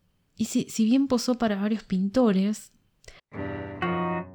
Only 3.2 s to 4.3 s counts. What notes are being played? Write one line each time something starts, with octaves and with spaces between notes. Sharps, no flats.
E2 G2 B2
F#2 F3 D#4 F#4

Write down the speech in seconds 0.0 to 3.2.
y si, bien posó para varios pintores,